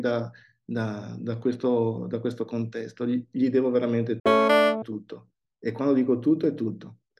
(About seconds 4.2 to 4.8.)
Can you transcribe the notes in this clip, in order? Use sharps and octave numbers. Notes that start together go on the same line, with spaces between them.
A3 C#4
D4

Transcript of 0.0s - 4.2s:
da, da, da, questo, da questo, contesto, gli, gli, devo veramente